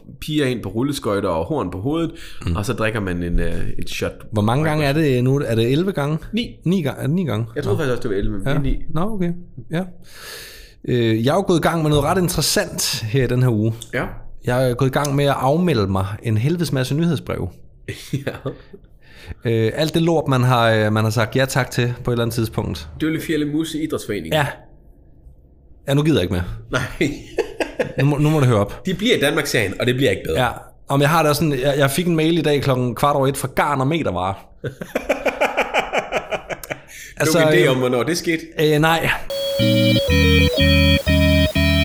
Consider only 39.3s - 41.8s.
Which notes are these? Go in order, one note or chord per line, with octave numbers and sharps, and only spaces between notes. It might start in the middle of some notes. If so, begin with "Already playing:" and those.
Already playing: C#5
A#2 G3 B3 D#4
C#5
E2 D#3 G3 C#4 B4
A#4
B4
D#5
E2 D#3 G3 C#4 C#5
E2 D#3 G3 C#4 D#5
E2 D#3 G3 C#4 E5